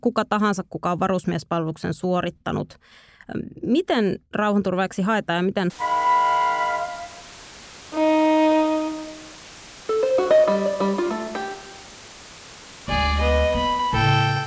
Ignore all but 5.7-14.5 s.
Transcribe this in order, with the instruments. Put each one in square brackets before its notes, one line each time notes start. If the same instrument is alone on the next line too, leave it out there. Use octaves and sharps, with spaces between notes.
[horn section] D#3 G#3 B5 [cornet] F5
[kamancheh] D#4
[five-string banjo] A4
C5
F#4
D#5
G3
D5
G3
F4
A3
G4
[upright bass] D2 G#3 [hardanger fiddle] G#4 D5
[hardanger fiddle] B3 D#5
[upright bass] B3 [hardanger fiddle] B5
[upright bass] A2 C#3 [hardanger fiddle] A4 G5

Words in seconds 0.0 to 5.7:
kuka tahansa, kuka on varusmiespalveluksen suorittanut. Miten rauhanturvaajaksi haetaan ja miten